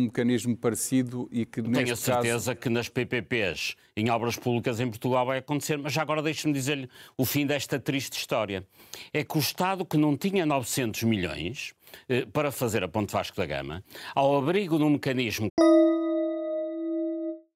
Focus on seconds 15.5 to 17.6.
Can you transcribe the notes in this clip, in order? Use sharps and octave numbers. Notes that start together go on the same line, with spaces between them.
E4 D#5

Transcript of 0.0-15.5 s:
mecanismo parecido e que neste Tenho a certeza caso... que nas PPPs, em obras públicas em Portugal, vai acontecer, mas já agora deixe-me dizer-lhe o fim desta triste história. É que o Estado, que não tinha 900 milhões, para fazer a Ponte Vasco da Gama, ao abrigo de um mecanismo